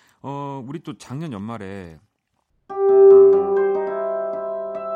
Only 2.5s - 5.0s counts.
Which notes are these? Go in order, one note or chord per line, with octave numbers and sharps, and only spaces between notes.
G4
C3
F#2
G3
C5
D#4
E4
E4
E5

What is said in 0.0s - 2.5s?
어, 우리 또 작년 연말에